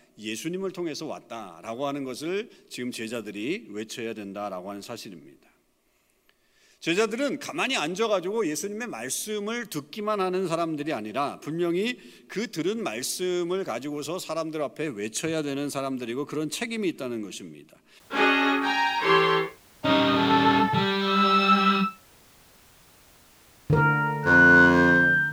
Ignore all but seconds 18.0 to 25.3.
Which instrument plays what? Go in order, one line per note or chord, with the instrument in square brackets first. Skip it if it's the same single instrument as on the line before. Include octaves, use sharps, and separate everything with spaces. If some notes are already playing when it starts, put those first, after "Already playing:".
[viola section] C#4 D4 F#4 G#4 D#5
G5 G#5 A#5
E3 G4 A4 C#5 C6
[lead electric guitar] G3 C#4 [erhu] D#4
[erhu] A4
[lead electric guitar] G3
[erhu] E6
[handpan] D3 A#4
[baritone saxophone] F2 [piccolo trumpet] F#6
[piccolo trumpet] G6